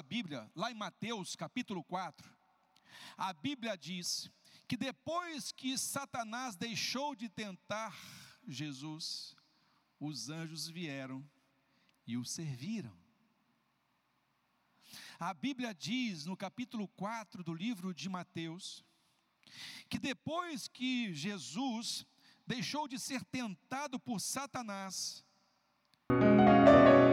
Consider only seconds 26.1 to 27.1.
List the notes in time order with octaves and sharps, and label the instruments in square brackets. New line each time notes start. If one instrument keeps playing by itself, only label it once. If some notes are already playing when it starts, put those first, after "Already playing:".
Already playing: [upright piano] B2 C#4
G#3
F#5
C#4 D#5 F5
D5 E5
B2
C#5 D#5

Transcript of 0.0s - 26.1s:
Bíblia, lá em Mateus capítulo 4, a Bíblia diz que depois que Satanás deixou de tentar Jesus, os anjos vieram e o serviram. A Bíblia diz no capítulo 4 do livro de Mateus, que depois que Jesus deixou de ser tentado por Satanás,